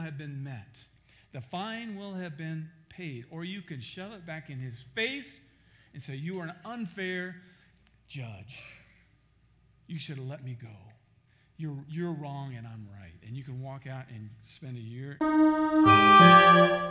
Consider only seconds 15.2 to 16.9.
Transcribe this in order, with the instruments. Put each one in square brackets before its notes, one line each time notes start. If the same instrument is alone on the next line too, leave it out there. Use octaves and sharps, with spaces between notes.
[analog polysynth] D#4
[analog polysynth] G#2 D#7 [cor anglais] G4
[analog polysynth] F3 D5 G#6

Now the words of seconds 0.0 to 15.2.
have been met, the fine will have been paid. Or you can shove it back in his face and say, You are an unfair judge. You should have let me go. You're, you're wrong and I'm right. And you can walk out and spend a year